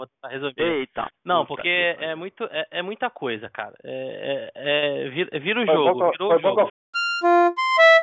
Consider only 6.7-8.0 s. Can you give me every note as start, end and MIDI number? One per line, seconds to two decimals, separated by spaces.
6.95 7.20 89
7.23 7.47 65
7.58 7.76 84
7.78 7.97 76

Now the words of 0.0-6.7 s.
Vou tentar resolver. Eita! Não, puta porque que é muito, é, é muita coisa, cara. É, é, é- vira, o Foi, jogo, bom, foi o bom que eu jogo.